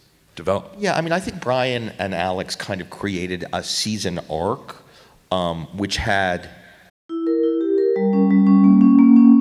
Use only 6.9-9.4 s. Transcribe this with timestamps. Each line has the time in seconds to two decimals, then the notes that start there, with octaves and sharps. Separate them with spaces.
7.09 E4
7.27 A#4
7.43 E4
7.61 G4
7.78 A#4
7.96 G3
8.13 C#4
8.30 G3
8.47 C#4
8.64 A#3
8.81 C#4
8.99 A#3
9.16 C#4